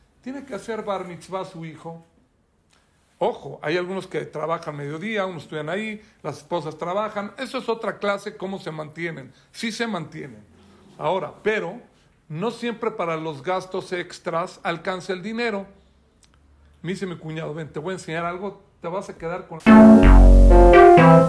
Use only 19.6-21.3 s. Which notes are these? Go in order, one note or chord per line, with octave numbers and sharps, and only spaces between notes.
F#2 A3
F#1
F3
F4 G4
E3 C4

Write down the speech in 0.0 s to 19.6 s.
tiene que hacer bar mitzvah a su hijo? Ojo, hay algunos que trabajan mediodía, unos estudian ahí, las esposas trabajan. Eso es otra clase, cómo se mantienen. Sí se mantienen. Ahora, pero no siempre para los gastos extras alcanza el dinero. Me dice mi cuñado, ven, te voy a enseñar algo, te vas a quedar con